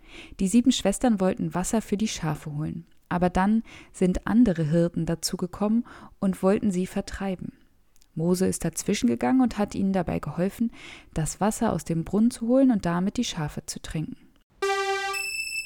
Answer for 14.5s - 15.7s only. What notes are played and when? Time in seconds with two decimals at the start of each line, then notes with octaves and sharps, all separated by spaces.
14.62 G4
15.13 E7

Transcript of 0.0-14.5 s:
Die sieben Schwestern wollten Wasser für die Schafe holen, aber dann sind andere Hirten dazugekommen und wollten sie vertreiben. Mose ist dazwischen gegangen und hat ihnen dabei geholfen, das Wasser aus dem Brunnen zu holen und damit die Schafe zu trinken.